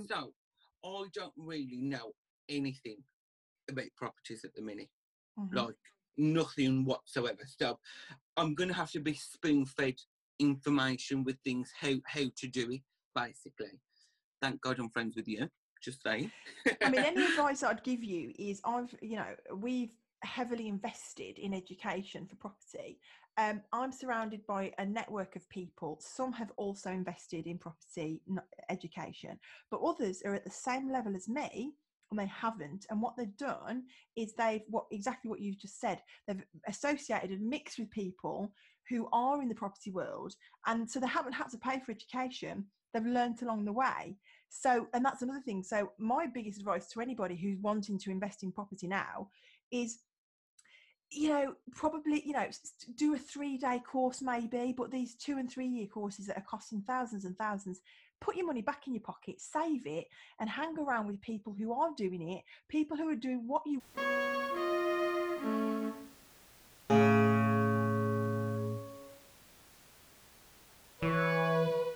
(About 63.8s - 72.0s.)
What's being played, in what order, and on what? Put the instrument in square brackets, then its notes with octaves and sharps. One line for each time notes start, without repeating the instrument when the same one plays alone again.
[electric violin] B3 C#5
F4 D#5
A3 C#4
[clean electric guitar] A2 [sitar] C#3 [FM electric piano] G#4
[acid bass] E3 [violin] B4 [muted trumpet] C#5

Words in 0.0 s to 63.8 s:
So I don't really know anything about properties at the minute, mm-hmm. like nothing whatsoever. So I'm going to have to be spoon fed information with things how how to do it basically. Thank God I'm friends with you. Just saying. I mean, any advice I'd give you is I've you know we've heavily invested in education for property. Um, I'm surrounded by a network of people. Some have also invested in property education, but others are at the same level as me and they haven't. And what they've done is they've what exactly what you've just said. They've associated and mixed with people who are in the property world, and so they haven't had to pay for education. They've learnt along the way. So, and that's another thing. So, my biggest advice to anybody who's wanting to invest in property now is you know, probably, you know, do a three day course maybe, but these two and three year courses that are costing thousands and thousands, put your money back in your pocket, save it, and hang around with people who are doing it, people who are doing what you